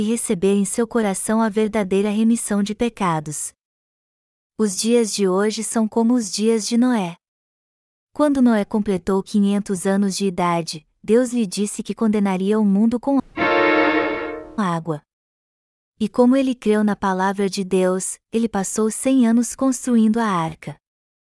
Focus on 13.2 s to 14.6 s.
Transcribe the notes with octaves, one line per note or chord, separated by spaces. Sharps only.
D#4 F4 A4 A#4 C#5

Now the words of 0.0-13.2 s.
receber em seu coração a verdadeira remissão de pecados. Os dias de hoje são como os dias de Noé. Quando Noé completou 500 anos de idade, Deus lhe disse que condenaria o mundo com